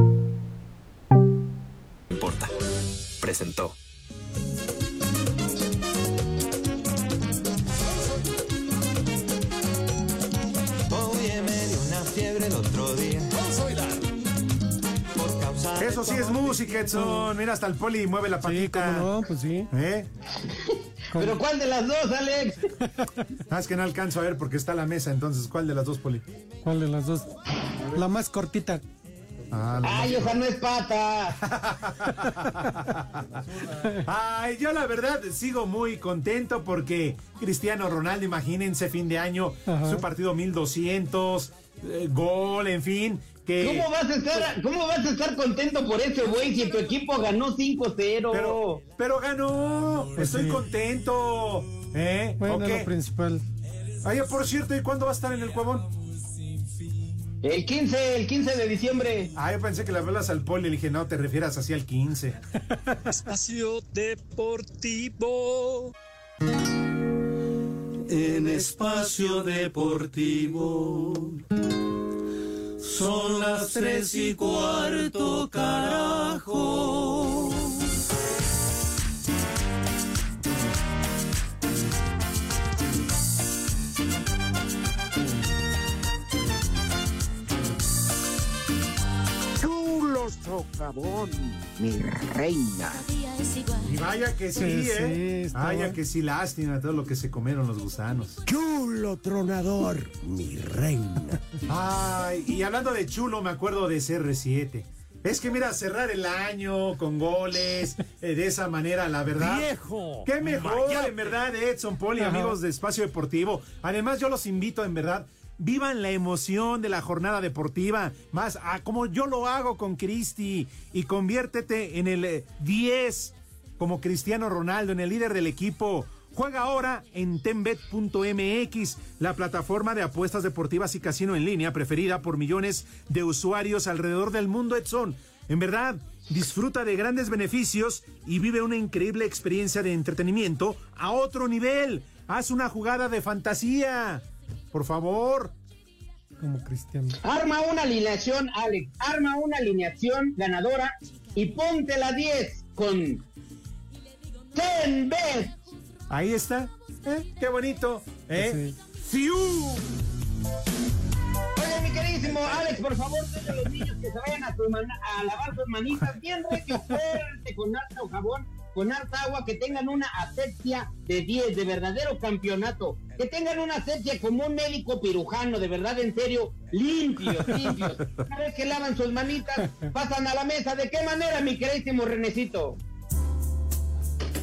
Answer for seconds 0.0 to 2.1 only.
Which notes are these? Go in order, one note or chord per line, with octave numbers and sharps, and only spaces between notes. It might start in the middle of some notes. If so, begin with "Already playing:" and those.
Already playing: A#2 F3 A#4
C3 G3 G4